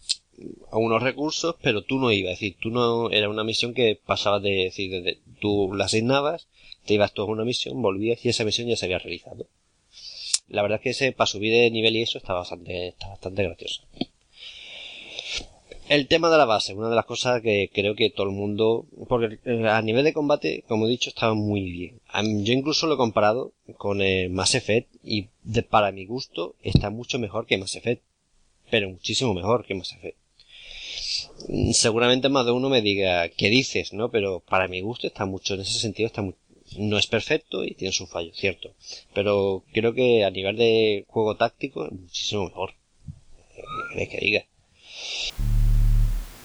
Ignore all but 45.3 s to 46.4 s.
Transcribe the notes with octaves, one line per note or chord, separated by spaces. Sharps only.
D1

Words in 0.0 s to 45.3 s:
unos recursos, pero tú no ibas, es decir, tú no, era una misión que pasabas de, decir, desde, tú la asignabas, te ibas tú a una misión, volvías y esa misión ya se había realizado. La verdad es que ese, para subir de nivel y eso, está bastante, está bastante gracioso. El tema de la base, una de las cosas que creo que todo el mundo, porque eh, a nivel de combate, como he dicho, estaba muy bien. Yo incluso lo he comparado con eh, Mass Effect y para mi gusto está mucho mejor que Mass Effect, pero muchísimo mejor que Mass Effect. Mm, Seguramente más de uno me diga, ¿qué dices? ¿No? Pero para mi gusto está mucho, en ese sentido está mu- no es perfecto y tiene sus fallos, cierto. Pero creo que a nivel de juego táctico es muchísimo mejor. ¿Qué queréis que diga?